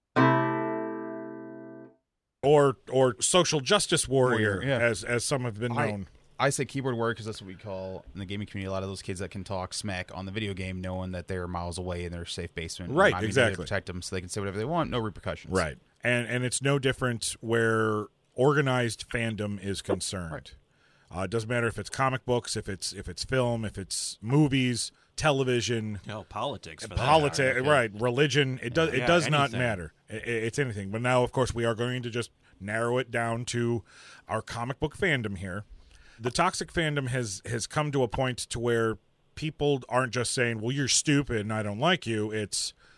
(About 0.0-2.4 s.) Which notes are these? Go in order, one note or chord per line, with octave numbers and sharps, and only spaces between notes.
C3 A3 E4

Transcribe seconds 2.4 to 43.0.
or or social justice warrior, Warrior, yeah. as as some have been known. I, I say keyboard warrior because that's what we call in the gaming community a lot of those kids that can talk smack on the video game, knowing that they're miles away in their safe basement. Right, and daddy exactly. Protect them so they can say whatever they want, no repercussions. Right, and and it's no different where organized fandom is concerned. Uh, it doesn't matter if it's comic books, if it's if it's film, if it's movies, television, Hell, politics. Politics, okay. right? Religion. It does. Yeah, it does not matter. I- I- it's anything. But now, of course, we are going to just narrow it down to our comic book fandom here. The toxic fandom has has come to a point to where people aren't just saying, "Well, you're stupid and I don't like you." It's,